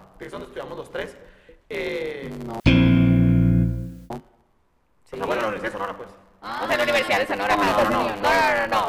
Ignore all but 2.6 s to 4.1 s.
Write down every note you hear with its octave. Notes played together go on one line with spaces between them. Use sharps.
A#1 E3 C4